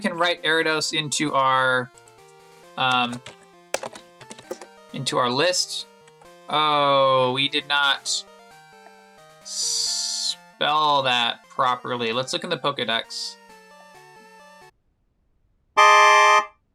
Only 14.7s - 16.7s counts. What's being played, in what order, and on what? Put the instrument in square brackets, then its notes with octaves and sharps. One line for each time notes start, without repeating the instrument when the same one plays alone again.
[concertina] G#4 D#5 A5 C6 D6